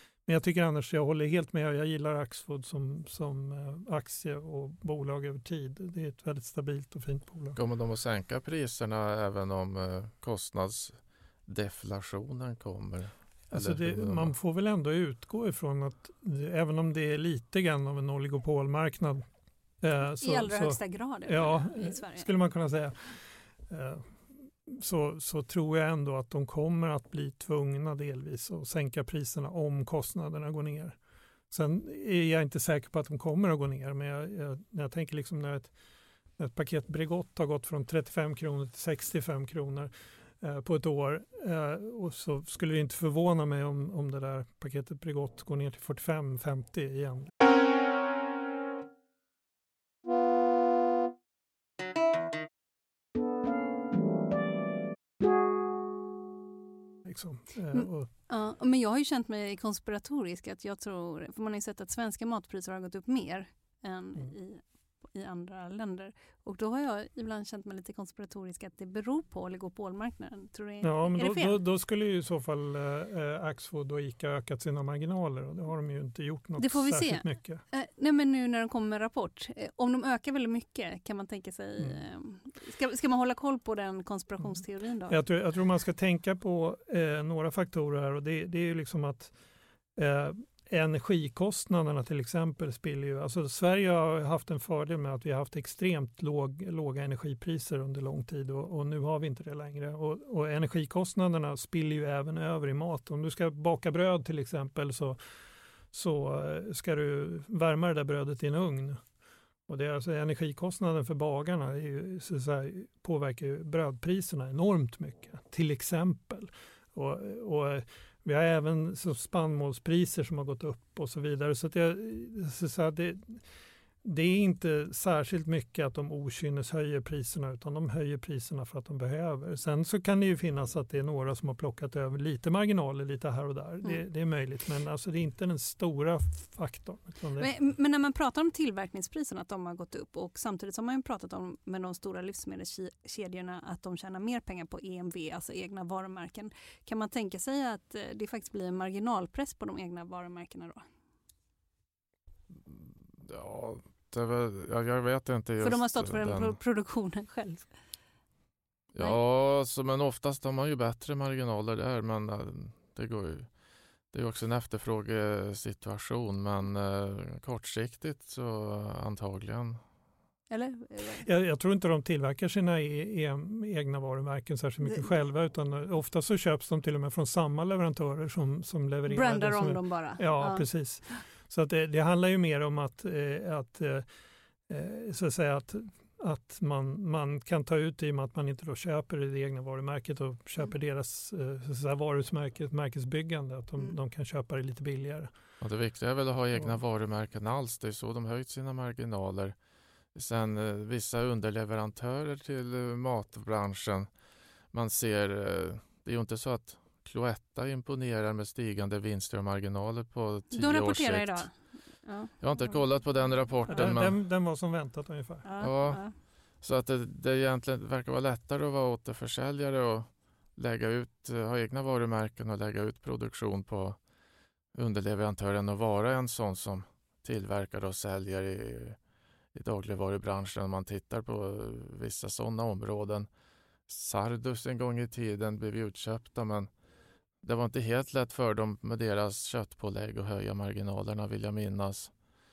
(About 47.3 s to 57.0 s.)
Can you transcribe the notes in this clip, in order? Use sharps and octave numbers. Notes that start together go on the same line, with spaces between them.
C4 C#4 A#4 C#5 F#5 G5
B3 F4
F#3
E4
E2
D#3
B3 D4 A4
A#3 C#4 F5
E3 F#3 G3 A3 A#3 C#4
D5
G#3 F#4 G#4